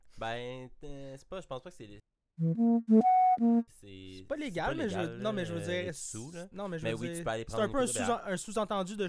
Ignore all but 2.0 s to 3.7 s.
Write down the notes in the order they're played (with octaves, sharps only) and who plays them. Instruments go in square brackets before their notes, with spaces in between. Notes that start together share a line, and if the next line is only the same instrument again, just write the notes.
[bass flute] E3
A#3
A3
F#5
A#3